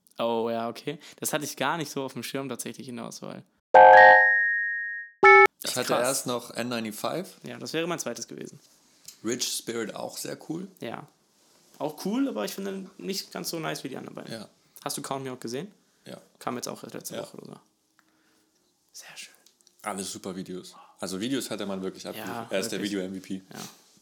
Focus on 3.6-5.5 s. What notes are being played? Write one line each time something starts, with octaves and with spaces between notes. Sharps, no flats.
C5 D#5 F#5 G#5 A5 G6
G#6 A#6
G4 G#5 E6 A6 C#7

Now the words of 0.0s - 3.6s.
Oh ja, okay. Das hatte ich gar nicht so auf dem Schirm tatsächlich in der Auswahl.